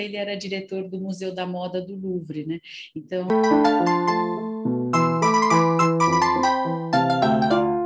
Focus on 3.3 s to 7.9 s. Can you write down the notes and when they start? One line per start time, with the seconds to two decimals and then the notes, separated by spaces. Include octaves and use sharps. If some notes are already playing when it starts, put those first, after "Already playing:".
Already playing: A3 G5 B5
3.43 G5 B5
3.51 D4
3.64 F5 A5
3.80 F3
3.86 A5 C6
4.07 A3 A5 C6
4.37 A3
4.65 B2
4.93 E3 C6 E6
5.22 A3 B5 D6
5.34 B5
5.42 C6
5.50 E3 B5 D6
5.79 E3 C6 E6
6.00 B5 D6
6.07 F2
6.13 B5
6.22 A5 C6
6.36 C4
6.43 G5 B5
6.65 E3
6.93 C3 F5 A5
7.10 F5
7.22 D2 E5 G5
7.42 G5
7.50 F4 D5 F5